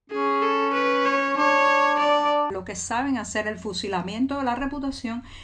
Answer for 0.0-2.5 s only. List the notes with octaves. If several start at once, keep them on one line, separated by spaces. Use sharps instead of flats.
C#4 G#4
A4
B4
C#5
D4 C#5
D5